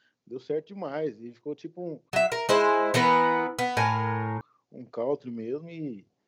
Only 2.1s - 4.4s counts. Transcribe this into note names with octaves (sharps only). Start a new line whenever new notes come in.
F#3 E5
A#4
G#3 E4 C5
E3 B3 A#4 B4
B3
A2 A#4 G#5